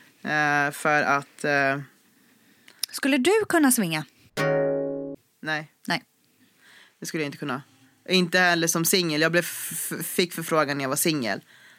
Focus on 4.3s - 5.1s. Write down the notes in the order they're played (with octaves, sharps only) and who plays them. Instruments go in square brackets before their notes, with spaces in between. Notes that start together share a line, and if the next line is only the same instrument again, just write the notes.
[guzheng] D#3 C#4 F4 F#4 G#4 A#4